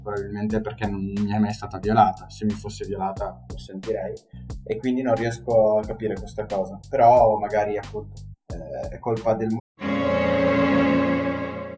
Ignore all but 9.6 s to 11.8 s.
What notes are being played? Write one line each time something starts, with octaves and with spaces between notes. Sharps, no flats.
F2 A#2 G#3 C#4 C5 C#5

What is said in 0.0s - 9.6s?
probabilmente perché non mi è mai stata violata, se mi fosse violata lo sentirei. E quindi non riesco a capire questa cosa, però magari appunto eh, è colpa del